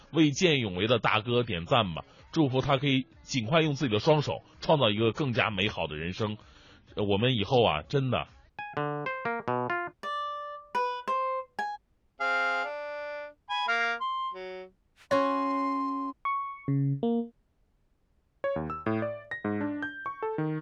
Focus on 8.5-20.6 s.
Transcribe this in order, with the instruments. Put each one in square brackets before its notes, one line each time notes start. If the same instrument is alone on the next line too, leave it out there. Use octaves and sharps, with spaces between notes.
[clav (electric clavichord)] G#5
D3
C5
A#3
B2
F4
[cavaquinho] D5
B4
C5
G#5
[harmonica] C4 G#4 F5
D4
G#5 B5
A#3 F5 F6
C6
F#3
[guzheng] C#4 F#4 [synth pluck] C#5 [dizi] C6
[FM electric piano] C#6
C#3
A#3
[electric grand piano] C#5
D#2
E6
A2
D5
A#6
G#2
D4
G6
C#6
A4
D#3